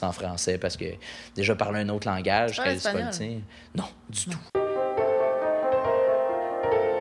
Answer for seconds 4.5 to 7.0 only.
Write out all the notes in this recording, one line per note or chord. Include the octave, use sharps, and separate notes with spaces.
D#4 G4
C4
A3 A4
A3
D#4
C4
C5
A3 A#4
A3
F4
D4
A#4
A3 A4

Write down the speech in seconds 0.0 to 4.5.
en français, parce que déjà parler un autre langage, Ah, c'est pas le espagnol. tien. Non, du tout.